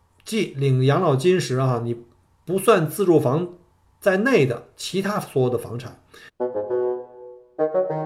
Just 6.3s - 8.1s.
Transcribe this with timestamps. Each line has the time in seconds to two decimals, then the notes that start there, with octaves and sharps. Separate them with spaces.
6.40 B2
6.54 G#2
6.70 B2
7.59 D#3
7.74 F#3
7.90 D#3